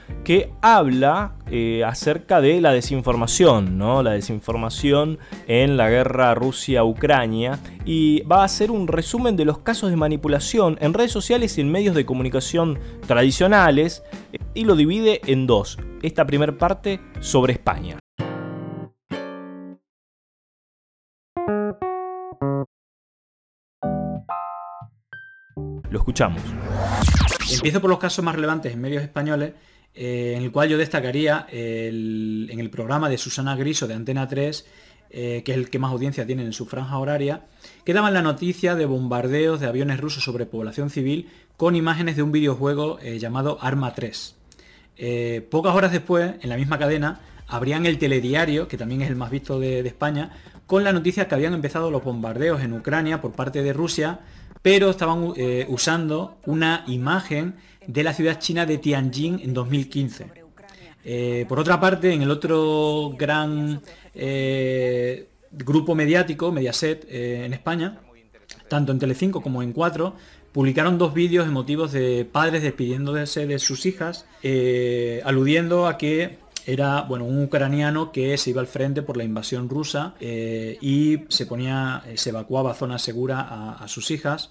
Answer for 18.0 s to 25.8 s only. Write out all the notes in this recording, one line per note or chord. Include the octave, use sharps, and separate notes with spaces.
A2 C3 D#3 F3 G3
F#3 C#4 A4 C5 D5
F4
G#3
F#4
C#3
D2 D#3 G3 B3 D5 F#5
F5 G5 A5 C6 D#6 E6
G6
D2 D3 G4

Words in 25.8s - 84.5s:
Lo escuchamos. Empiezo por los casos más relevantes en medios españoles eh, en el cual yo destacaría en el programa de Susana Griso de Antena 3, eh, que es el que más audiencia tiene en su franja horaria, que daban la noticia de bombardeos de aviones rusos sobre población civil con imágenes de un videojuego eh, llamado Arma 3. pocas horas después, en la misma cadena, abrían el telediario, que también es el más visto de, de España, con la noticia que habían empezado los bombardeos en Ucrania por parte de Rusia, pero estaban usando una imagen de la ciudad china de Tianjin en 2015. Eh, por otra parte, en el otro gran eh, grupo mediático, Mediaset, eh, en España, tanto en Telecinco como en 4, publicaron dos vídeos emotivos de padres despidiéndose de sus hijas, aludiendo a que era bueno, un ucraniano que se iba al frente por la invasión rusa eh, y se ponía, eh, se evacuaba a zona segura a, sus hijas.